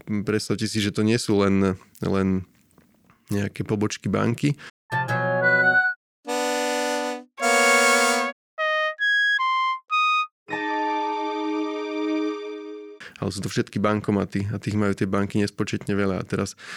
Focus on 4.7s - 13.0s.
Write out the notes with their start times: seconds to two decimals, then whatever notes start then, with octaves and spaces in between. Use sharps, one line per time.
4.92 C3 F3 A5
5.08 B2 F3 F#3 G#5
5.42 B4 F#6
5.63 F#5
6.27 B3 D4
7.42 A#3 B3 C#5 F5
8.59 D#5
9.01 G#6
9.39 C6
9.92 D#6
10.48 D#4 G#4 A5 D6 A#6 D#7